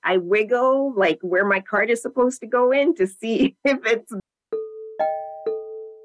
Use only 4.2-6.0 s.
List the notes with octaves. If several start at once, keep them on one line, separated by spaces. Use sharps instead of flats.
A4
D#5 G5
A4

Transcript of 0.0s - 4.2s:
I wiggle like where my card is supposed to go in to see if it's